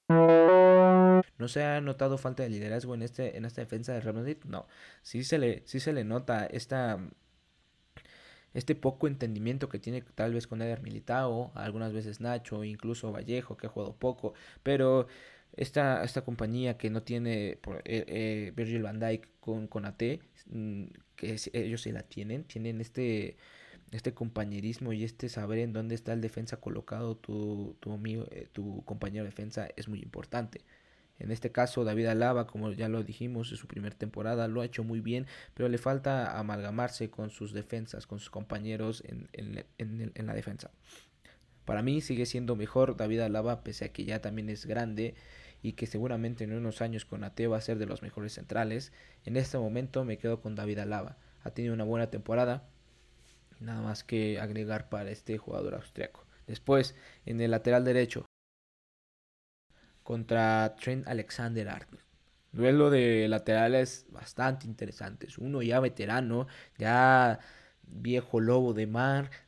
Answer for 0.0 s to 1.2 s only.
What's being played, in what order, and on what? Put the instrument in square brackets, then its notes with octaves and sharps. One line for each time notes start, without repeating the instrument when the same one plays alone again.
[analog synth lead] E3
E3
F#3